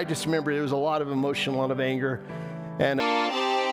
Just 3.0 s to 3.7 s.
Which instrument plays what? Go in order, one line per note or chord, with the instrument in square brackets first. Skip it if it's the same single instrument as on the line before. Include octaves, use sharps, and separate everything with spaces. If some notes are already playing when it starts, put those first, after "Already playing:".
Already playing: [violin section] A#3 D4 F4 A4
C4 D#4 G4 A5